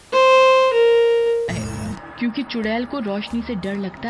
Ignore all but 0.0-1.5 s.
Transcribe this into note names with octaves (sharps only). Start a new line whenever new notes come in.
C5
A#4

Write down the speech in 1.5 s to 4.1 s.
है क्योंकि चुड़ैल को रोशनी से डर लगता